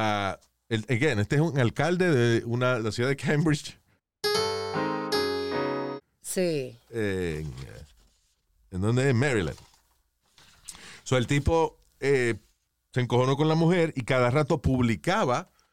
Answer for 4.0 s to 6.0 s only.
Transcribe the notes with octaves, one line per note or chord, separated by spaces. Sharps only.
G#4
G2 A4
D#3 G#3 C4 D#4
F#2 G#4
C#3 F#3 B3 D#4